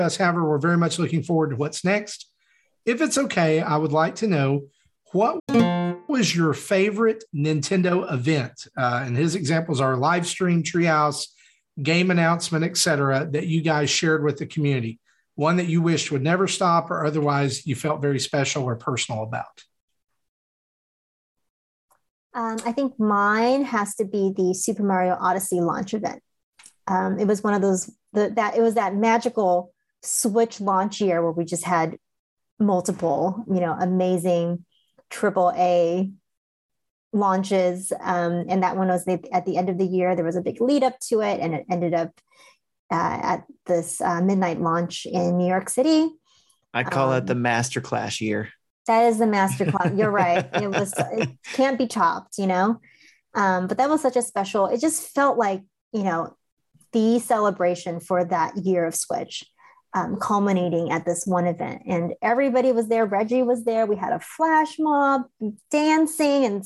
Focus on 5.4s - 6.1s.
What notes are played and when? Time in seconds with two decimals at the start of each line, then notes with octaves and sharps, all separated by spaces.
5.49 C#4
5.54 A#3
5.59 F3